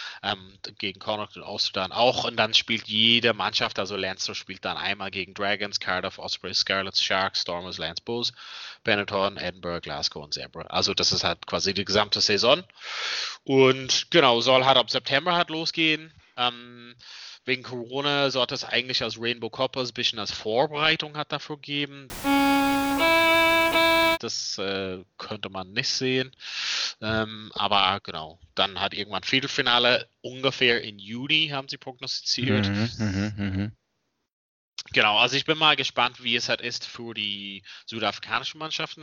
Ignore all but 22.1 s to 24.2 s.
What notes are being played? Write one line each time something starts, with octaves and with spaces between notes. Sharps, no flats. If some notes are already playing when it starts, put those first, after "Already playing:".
C#4
E4
E4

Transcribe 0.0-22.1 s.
ähm, gegen Connacht und Ulster auch und dann spielt jede Mannschaft, also Leinster spielt dann einmal gegen Dragons, Cardiff, Ospreys, Scarlets, Sharks, Stormers, Lance Bulls, Benetton, Edinburgh, Glasgow und Zebra. Also das ist halt quasi die gesamte Saison und genau, soll halt ab September halt losgehen. Ähm, wegen Corona sollte es eigentlich als Rainbow Coppers ein bisschen als Vorbereitung hat dafür geben.